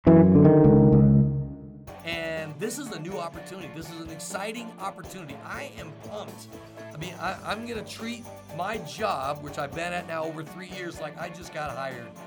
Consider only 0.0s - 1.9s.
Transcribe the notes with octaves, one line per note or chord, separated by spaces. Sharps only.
F#2 E3
D3
D#3
C#2
C#2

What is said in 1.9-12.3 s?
And this is a new opportunity. This is an exciting opportunity. I am pumped. I mean I, am going to treat my job which i've been at now over three years like i just got hired